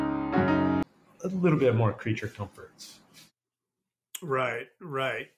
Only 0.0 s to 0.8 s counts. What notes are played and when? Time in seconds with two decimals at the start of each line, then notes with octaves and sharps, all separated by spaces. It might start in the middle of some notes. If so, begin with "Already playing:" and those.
Already playing: C#2 C#3 D#4
0.33 C#3 F#4
0.37 F#2
0.48 D#4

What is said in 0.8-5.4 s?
a little bit more creature comforts. Right, right.